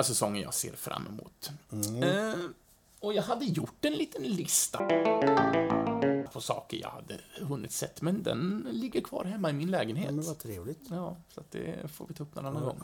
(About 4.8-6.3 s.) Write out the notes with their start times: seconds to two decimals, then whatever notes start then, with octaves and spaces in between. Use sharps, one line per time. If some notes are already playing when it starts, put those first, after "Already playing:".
Already playing: G3 F4
4.90 E3
5.05 A3
5.22 C#3
5.27 A4
5.37 A1 G4
5.53 E3
5.70 A1
5.87 A#3
6.02 C#3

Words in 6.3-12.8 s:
på saker jag hade hunnit sett, men den ligger kvar hemma i min lägenhet. Ja, men vad trevligt. Ja, så det får vi ta upp någon annan Har, gång.